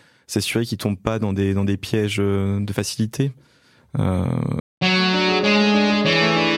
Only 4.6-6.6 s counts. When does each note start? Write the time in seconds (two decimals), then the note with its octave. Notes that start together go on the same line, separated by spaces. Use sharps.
4.82 F#3 C#5
4.97 A3
5.13 D4
5.28 G#4
5.43 G#3 C#5
5.58 A3
5.74 D4
5.90 G#4
6.05 E3 C#5
6.21 A3
6.36 D4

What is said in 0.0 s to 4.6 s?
s'assurer qu'ils tombent pas dans des dans des pièges euh, de facilité. Euh,